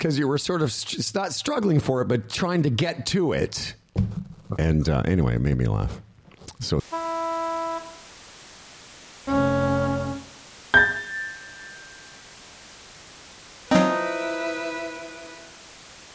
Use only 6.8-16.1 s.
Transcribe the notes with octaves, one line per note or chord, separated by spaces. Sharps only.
E4
F1 C#4
G6 A6
F3 F#3 C4 D#4 E4 B4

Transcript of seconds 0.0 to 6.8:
because you were sort of st- not struggling for it, but trying to get to it. And uh, anyway, it made me laugh. So